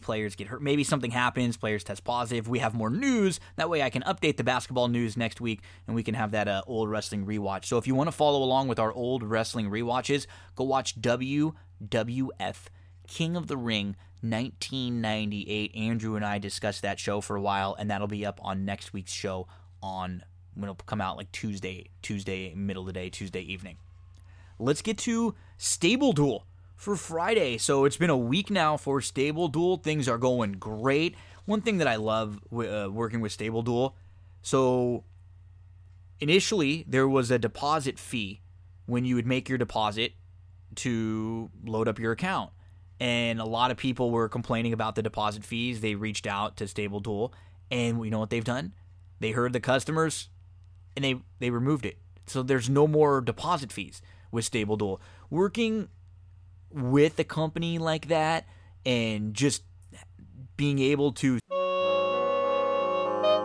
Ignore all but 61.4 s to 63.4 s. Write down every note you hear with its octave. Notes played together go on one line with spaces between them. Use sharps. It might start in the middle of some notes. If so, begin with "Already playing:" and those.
F#3 C#5
G#2
B3
G#2
F#3
G#2
D#5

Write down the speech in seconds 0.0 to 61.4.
players get hurt, maybe something happens, players test positive. We have more news. That way I can update the basketball news next week and we can have that uh, old wrestling rewatch. So if you want to follow along with our old wrestling rewatches, go watch WWF King of the Ring 1998. Andrew and I discussed that show for a while and that'll be up on next week's show on when it'll come out like Tuesday, Tuesday middle of the day, Tuesday evening. Let's get to Stable Duel for Friday. So it's been a week now for Stable Duel. Things are going great. One thing that I love uh, working with Stable Duel. So initially there was a deposit fee when you would make your deposit to load up your account. And a lot of people were complaining about the deposit fees. They reached out to Stable Duel, and you know what they've done? They heard the customers, and they they removed it. So there's no more deposit fees with Stable Duel. Working with a company like that and just being able to